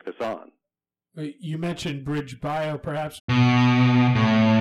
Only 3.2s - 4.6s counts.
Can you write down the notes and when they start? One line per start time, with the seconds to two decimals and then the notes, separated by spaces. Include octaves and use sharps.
3.29 B2
4.15 A2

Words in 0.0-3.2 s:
this on? You mentioned Bridge Bio. Perhaps